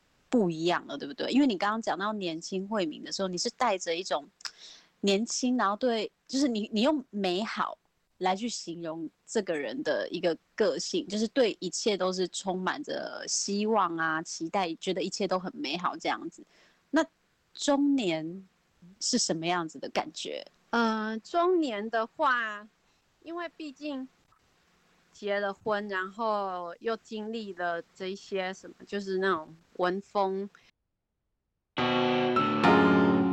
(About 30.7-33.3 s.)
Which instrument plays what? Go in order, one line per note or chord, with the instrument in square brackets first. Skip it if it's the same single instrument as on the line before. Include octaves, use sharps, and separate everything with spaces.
[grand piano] B2 [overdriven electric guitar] C4 F#4
[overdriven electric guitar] A2 D3 [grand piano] E6
[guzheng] F#2 [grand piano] G#3 F4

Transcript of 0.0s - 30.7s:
不一样了，对不对？因为你刚刚讲到年轻慧敏的时候，你是带着一种年轻，然后对，就是你你用美好来去形容这个人的一个个性，就是对一切都是充满着希望啊、期待，觉得一切都很美好这样子。那中年是什么样子的感觉？呃，中年的话，因为毕竟结了婚，然后又经历了这一些什么，就是那种文风